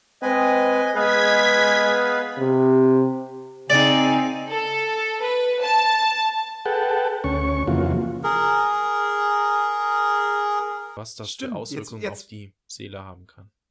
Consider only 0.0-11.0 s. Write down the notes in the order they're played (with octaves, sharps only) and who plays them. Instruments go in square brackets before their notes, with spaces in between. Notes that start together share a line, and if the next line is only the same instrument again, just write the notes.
[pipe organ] G#3 B4 [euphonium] C4 [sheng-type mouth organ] D#5 G#5
[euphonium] G#3 [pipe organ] B3 G#4 F5 [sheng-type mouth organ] B4 [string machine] G#6 B6
[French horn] C3
[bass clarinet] C#3 [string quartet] C4 D#4 G#4 [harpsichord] D5
[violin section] A4
B4
A5
[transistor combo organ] G#4 A4 B4 F#5 G5 A5
D2 C#4 C#6
F2 C#3 E3 A#3 F4 F#4
[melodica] G#4 A#4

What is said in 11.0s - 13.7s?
was das Stimmt, für Auswirkungen jetzt- jetzt- auf die Seele haben kann.